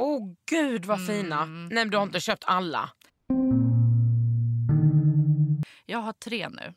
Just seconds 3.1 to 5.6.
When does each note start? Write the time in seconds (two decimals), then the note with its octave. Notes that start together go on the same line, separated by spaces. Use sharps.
3.30 C4
3.51 A#2
4.69 D3 D#3